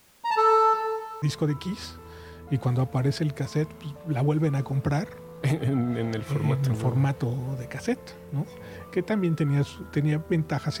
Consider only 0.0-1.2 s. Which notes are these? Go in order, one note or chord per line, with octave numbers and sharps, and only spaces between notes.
A#5
A5
A4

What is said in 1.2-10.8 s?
disco de Kiss y cuando aparece el cassette pues, la vuelven a comprar en, el formato, en formato de cassette, ¿no? que también tenía, tenía ventajas